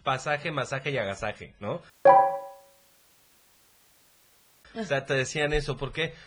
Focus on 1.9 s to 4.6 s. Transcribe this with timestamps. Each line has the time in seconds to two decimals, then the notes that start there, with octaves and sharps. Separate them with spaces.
2.05 C#5 G5 B5